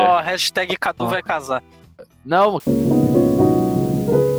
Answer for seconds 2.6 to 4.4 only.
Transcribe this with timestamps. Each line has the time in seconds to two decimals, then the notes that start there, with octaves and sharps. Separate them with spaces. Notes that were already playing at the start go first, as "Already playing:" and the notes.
2.67 C#2 A#3 C#4
2.85 C#2
2.90 B3 D#4
3.03 B2
3.14 C#4 F4
3.21 C#2
3.39 B2 D#4 F#4
3.57 F#3
3.75 C#2
3.93 C#2
4.07 A#4
4.12 C#3 G#4 B4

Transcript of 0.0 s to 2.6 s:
Oh, é. hashtag Cadu vai casar. Não,